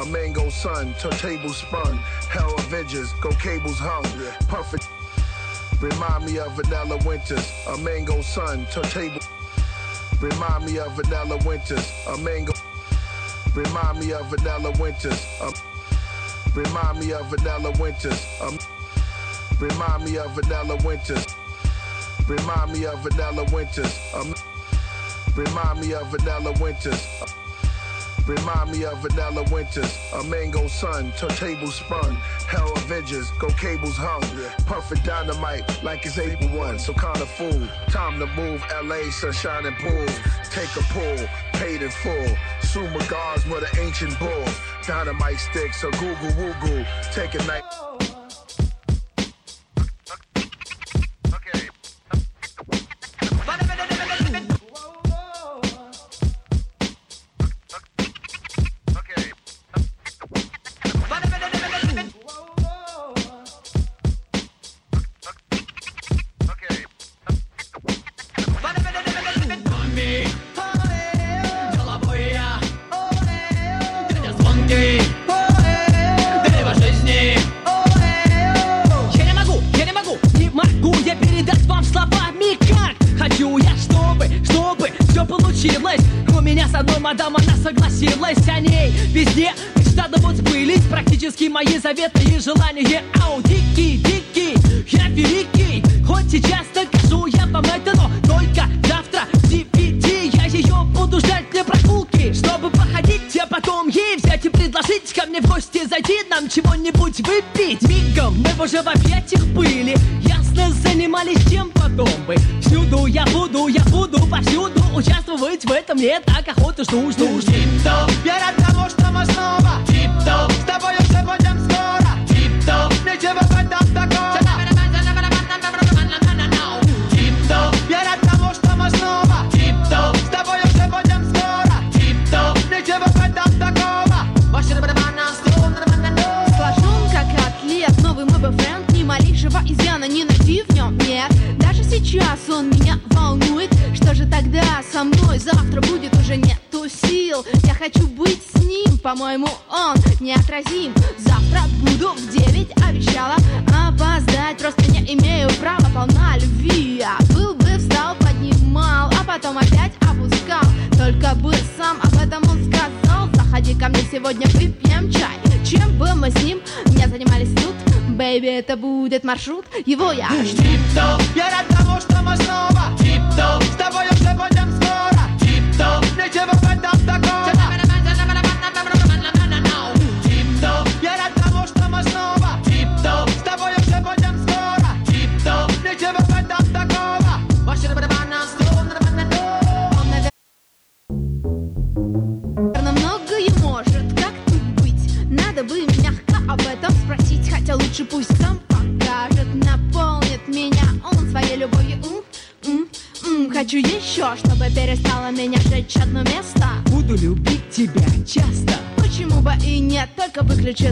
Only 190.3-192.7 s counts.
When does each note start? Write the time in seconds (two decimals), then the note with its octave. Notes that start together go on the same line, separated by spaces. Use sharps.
191.10 C#2
191.44 E2
191.76 F1
191.96 G#2
192.15 A2
192.44 D2
192.57 G#3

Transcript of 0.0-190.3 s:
mango sun, turntable spun, hell Avengers, go cables hung, perfect. Remind me of vanilla winters, a mango sun, turntable. Remind me of vanilla winters, a mango. Remind me of vanilla winters, um. Remind me of vanilla winters, um. Remind me of vanilla winters. Remind me of vanilla winters. Remind me of vanilla winters. Remind me of vanilla winters, a mango sun, turntable spun, hell Avengers, go cables hung, puffin' dynamite like it's April 1, so kinda fool. Time to move, LA, sunshine and pool. Take a pull, paid in full. Suma guards with an ancient bull. Dynamite sticks, so Google goo. Take a night. Мадам она согласилась О ней. Везде да вот сбылись Практически мои заветные желания. Ау, дикий, дикий, я великий. Хоть сейчас докажу я вам это, но только завтра в DVD Я ее буду ждать для прогулки Чтобы походить, а потом ей взять пригласить ко мне в гости зайти, нам чего-нибудь выпить. Мигом мы уже в объятиях были, ясно занимались чем потом бы. Всюду я буду, я буду повсюду участвовать в этом мне так охота, жду, жду, жду. Я рад того, что мы снова неотразим Завтра буду в девять, обещала опоздать. Просто не имею права, полна любви. Я был бы встал, поднимал, а потом опять опускал. Только бы сам об этом он сказал. Заходи ко мне сегодня, выпьем чай. Чем бы мы с ним не занимались тут? Бэйби, это будет маршрут, его я жду. Я рад того, что мы